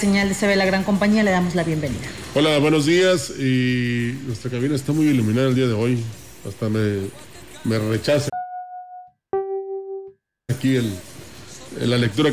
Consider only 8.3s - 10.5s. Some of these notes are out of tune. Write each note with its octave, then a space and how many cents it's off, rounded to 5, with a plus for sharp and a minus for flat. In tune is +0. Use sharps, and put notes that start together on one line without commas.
F#5 -30
G4 -20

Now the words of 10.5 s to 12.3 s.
aquí el, la lectura